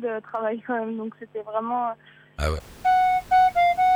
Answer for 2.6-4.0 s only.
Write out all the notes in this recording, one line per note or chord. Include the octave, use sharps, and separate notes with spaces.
F#5
F#5
F5
F#5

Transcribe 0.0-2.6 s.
de travail quand même. Donc c'était vraiment Ah ouais.